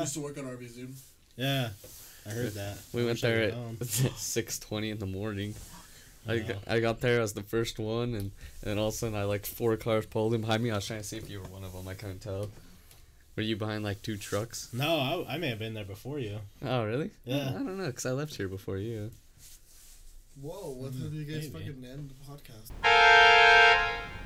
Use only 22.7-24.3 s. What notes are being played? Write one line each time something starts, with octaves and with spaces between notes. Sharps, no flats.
A4 A#4 C5 F5 G5 G#5